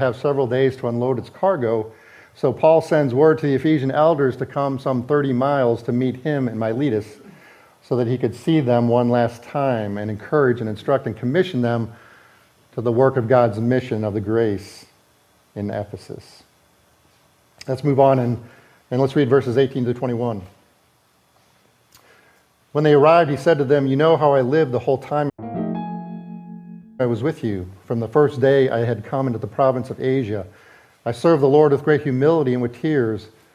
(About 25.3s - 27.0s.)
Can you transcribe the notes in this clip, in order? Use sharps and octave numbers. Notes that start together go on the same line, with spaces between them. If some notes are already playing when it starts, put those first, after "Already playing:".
A2 A#3
F3 A3 D#4 G4 E5
G#5